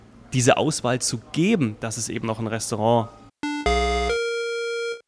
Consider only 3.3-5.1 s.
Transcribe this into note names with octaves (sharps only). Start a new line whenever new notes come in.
D4
B1 G#4 F5
A#4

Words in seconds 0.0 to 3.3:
diese Auswahl zu geben, dass es eben noch ein Restaurant